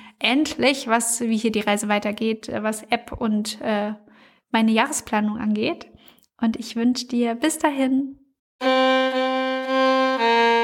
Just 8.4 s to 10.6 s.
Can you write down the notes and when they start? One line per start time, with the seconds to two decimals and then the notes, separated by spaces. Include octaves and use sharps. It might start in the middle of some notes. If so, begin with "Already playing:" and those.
8.61 C4
9.13 C4
9.66 C4
10.18 A#3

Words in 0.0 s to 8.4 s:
endlich, was, wie hier die Reise weitergeht, äh, was App und äh, meine Jahresplanung angeht. Und ich wünsche dir bis dahin